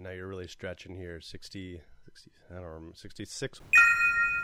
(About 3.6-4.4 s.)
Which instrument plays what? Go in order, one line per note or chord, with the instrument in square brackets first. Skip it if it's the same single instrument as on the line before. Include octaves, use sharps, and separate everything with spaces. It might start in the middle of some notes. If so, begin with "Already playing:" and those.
[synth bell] F6 A#6 D#7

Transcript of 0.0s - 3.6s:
now you're really stretching here. 60, 60 I don't remember. 66